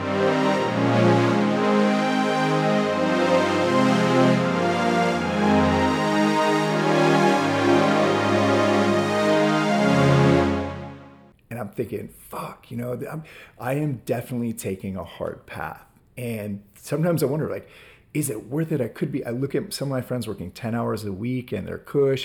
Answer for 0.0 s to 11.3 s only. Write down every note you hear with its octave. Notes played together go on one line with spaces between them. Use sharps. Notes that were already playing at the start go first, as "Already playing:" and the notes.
Already playing: G2 D#3 G3 C4
A#5
A#2 F3 G#3 C#4
D#3 G#3 C4
G5
D#3 G#3 C4
D#5
G2 F3 C4 D#4 C5
C3 F3 G#3 C4 C5
G2 F3 A#3 F5
F2 D#3 G#3 C4 G#5
A#5
D#3 G#3 D#4
D#3 G3 C#4 F4 G#5
G#2 D#3 G3 C#4 F4 G5
D#5
G#2 G3 C#4 F4
D#3 G#3 D#4 D#5
F5
F2 C#3 F3 G#3 C#4